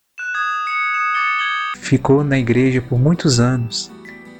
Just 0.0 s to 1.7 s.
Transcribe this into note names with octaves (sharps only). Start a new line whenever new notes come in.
F#6 E7
D#6 G#6
D#6 C#7
D#6 E7
D6 A6 C#7 G7
D#6 G6 G#6 F#7 G7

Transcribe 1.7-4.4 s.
ficou na igreja por muitos anos,